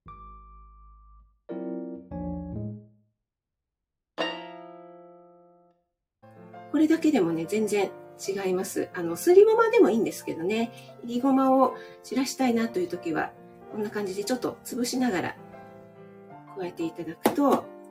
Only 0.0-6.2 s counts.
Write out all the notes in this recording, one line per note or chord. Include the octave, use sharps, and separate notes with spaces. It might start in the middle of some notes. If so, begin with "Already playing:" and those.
G#1 D6
F#3 C4 E4 F4 A#4 D5
A1 D#2 F3 D4 C#5 G#5
A2 G#3
F3 E4 F4 A#5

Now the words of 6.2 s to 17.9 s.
これだけでもね、全然違います。あの、すりごまでもいいんですけどね、いりごまを散らしたいなという時は、こんな感じでちょっと潰しながら加えていただくと、